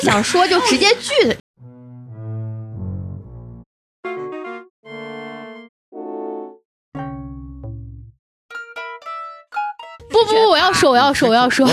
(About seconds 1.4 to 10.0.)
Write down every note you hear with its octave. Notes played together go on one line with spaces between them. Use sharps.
B2
A2
F#1
A#1
A3 F4 F#4
B2 D3
D#4
A#3 F4
D3 A3 A#3 C6
A3 C#4 D#4 F4 F#4 A4
C2 D3 C#4 C#5 G5
A2
A#4 F6
A#4 E5 B5
D5 E5
G#5 F6 F#6
E5 A#5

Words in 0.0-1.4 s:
想说就直接拒。